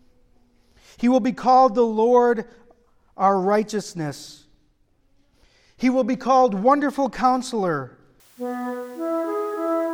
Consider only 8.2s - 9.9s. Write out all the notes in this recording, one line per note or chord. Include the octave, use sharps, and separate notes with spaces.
B3
E4
G#4
E4